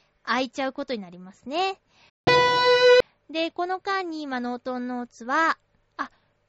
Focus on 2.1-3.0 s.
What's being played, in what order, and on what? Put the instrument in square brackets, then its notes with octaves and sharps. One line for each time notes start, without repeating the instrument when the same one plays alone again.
[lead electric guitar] B4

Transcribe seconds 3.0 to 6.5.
で、この間に今、ノートンノーツは、あ、